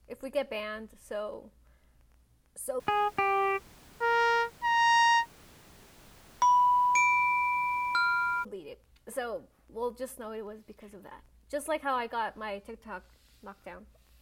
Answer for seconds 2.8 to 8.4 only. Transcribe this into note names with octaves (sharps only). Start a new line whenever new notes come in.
G#4
G4
A#4
A#5
B5
D7
F6